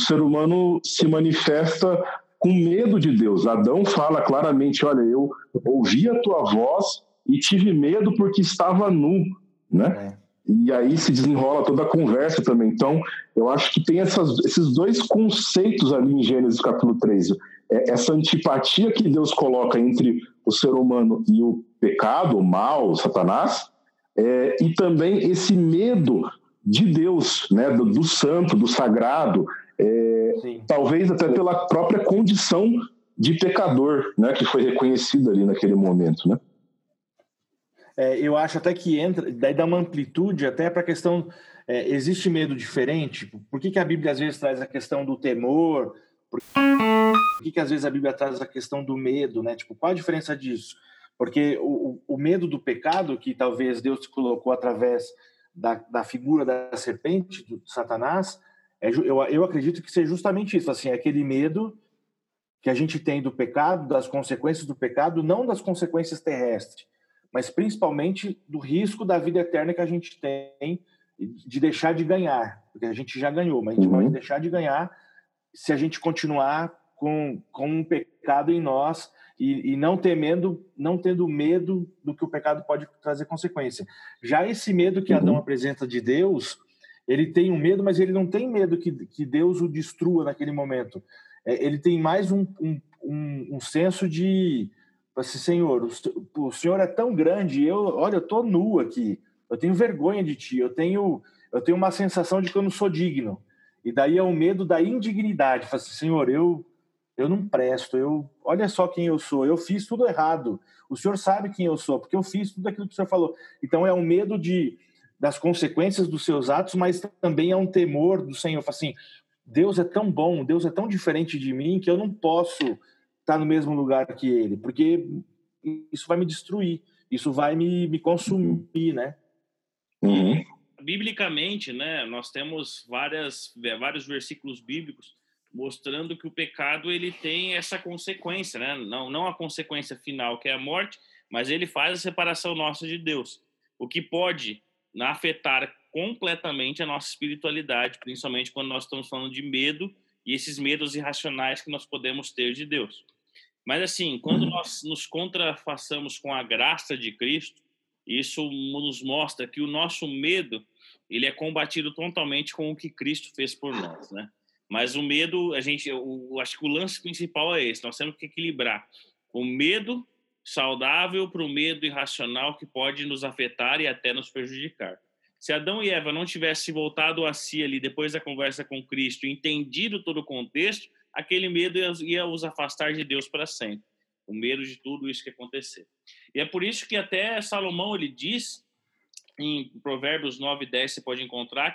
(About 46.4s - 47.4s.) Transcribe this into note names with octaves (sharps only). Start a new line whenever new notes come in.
C#4
A3
D#6